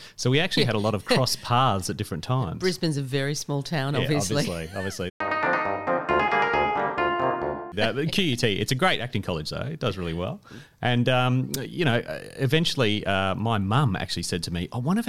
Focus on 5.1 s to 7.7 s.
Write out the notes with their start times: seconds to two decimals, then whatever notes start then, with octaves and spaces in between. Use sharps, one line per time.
5.20 G2 D#4
5.31 D#4
5.43 D3 F3 C4 D4
5.53 D#4
5.65 G2
5.87 D3 F3 C4
6.09 D2 F4
6.20 G#4
6.31 D3 G3 A#3 G#4
6.42 A#4
6.54 D2 G#4
6.76 D3 G3 A#3
6.98 D2 F4
7.20 C3 D#3 A#3
7.42 D2